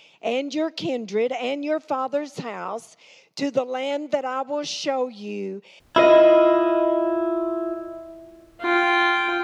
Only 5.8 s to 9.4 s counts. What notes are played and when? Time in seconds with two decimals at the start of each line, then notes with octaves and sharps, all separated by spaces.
5.96 E4 F4 D#5
8.61 F4 G5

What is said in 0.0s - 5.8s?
and your kindred and your father's house to the land that I will show you,